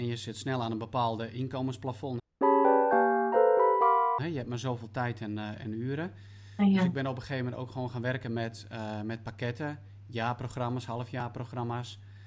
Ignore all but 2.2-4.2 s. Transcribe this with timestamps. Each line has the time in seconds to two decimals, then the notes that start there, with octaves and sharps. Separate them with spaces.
2.41 C#4 G4 G#4 C#5 A5 B5
2.65 B4 D5 G5 A5
2.91 A#3 G4 F5 G#5 C#6 G6
3.32 A4 B4 C5 F5 A#5
3.57 G4 B5
3.81 A#4 F5 F#5 B5 C6 D6